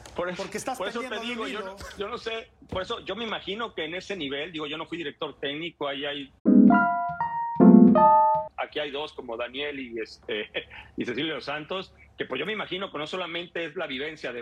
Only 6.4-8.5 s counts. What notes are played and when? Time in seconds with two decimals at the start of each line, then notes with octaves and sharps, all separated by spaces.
6.45 G3 G#3 B3 C#4 D#4
6.70 F5 B5 F6
7.20 A#5
7.60 F#3 G#3 A3 B3 C4 F4
7.95 D#5 A5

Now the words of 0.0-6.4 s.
Por, eso- Porque estás por eso te digo, yo no, yo no sé, por eso yo me imagino que en ese nivel, digo, yo no fui director técnico, ahí hay,